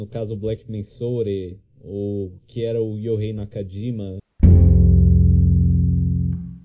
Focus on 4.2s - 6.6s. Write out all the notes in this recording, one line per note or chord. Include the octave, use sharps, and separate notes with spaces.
C2 F2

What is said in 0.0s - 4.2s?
caso o Black Mensore, o que era o Yohei Nakajima.